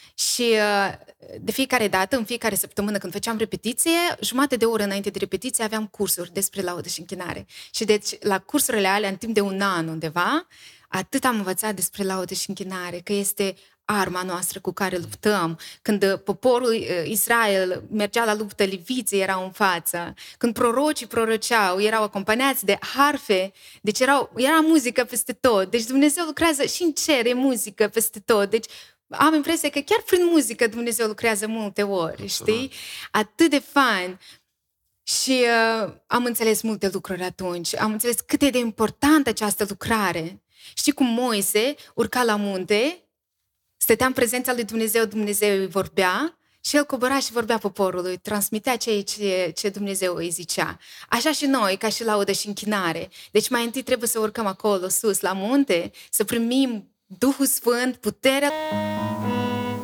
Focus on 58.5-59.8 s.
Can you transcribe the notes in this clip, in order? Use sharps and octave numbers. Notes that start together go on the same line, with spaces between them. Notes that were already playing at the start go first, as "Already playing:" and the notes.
Already playing: D#4
G#2
A2
G#2 B3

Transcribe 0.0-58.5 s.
și uh, de fiecare dată, în fiecare săptămână când făceam repetiție, jumate de oră înainte de repetiție aveam cursuri despre laudă și închinare. Și deci la cursurile alea, în timp de un an undeva, atât am învățat despre laudă și închinare, că este arma noastră cu care luptăm. Când poporul uh, Israel mergea la luptă, liviții erau în față. Când prorocii proroceau, erau acompaniați de harfe, deci erau, era muzică peste tot. Deci Dumnezeu lucrează și în cer, e muzică peste tot. Deci am impresia că chiar prin muzică Dumnezeu lucrează multe ori, știi? Atât de fain. Și uh, am înțeles multe lucruri atunci. Am înțeles cât e de importantă această lucrare. Știi cum Moise urca la munte Stătea în prezența lui Dumnezeu, Dumnezeu îi vorbea și el cobora și vorbea poporului, transmitea ceea ce, ce Dumnezeu îi zicea. Așa și noi, ca și laudă și închinare. Deci mai întâi trebuie să urcăm acolo, sus, la munte, să primim Duhul Sfânt, puterea